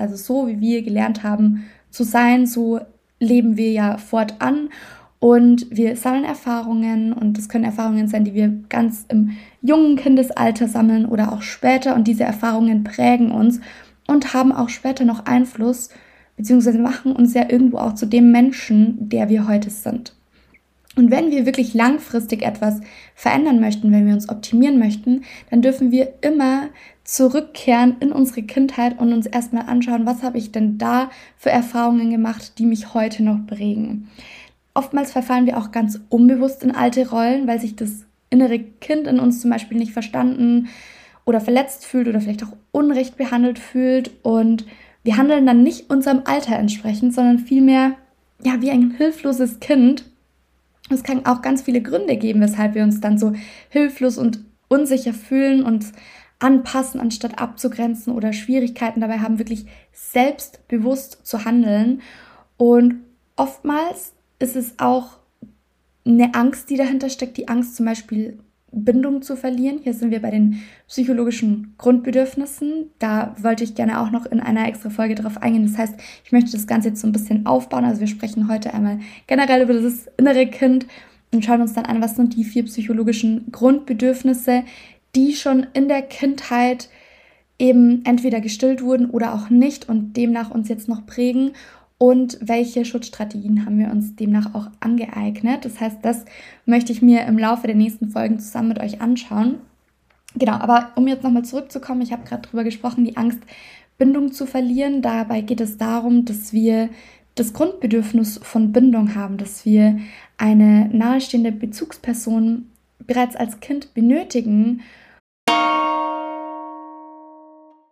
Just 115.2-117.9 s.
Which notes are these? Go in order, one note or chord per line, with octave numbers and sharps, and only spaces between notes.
D#4 C#5 F5